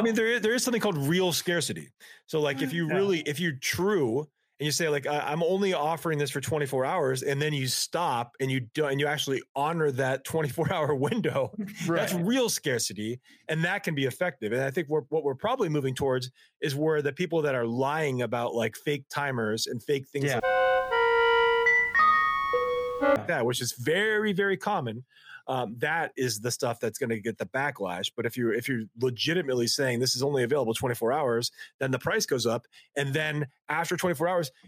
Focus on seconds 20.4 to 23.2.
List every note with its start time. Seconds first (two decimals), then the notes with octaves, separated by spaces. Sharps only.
20.43 C5 F#5
20.91 A#4 B5
21.66 B6
21.95 C#6 D#6 A#6
22.53 B4
23.01 C#4 D4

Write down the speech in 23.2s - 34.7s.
like that which is very very common um, that is the stuff that's going to get the backlash. But if you're if you're legitimately saying this is only available 24 hours, then the price goes up, and then after 24 hours,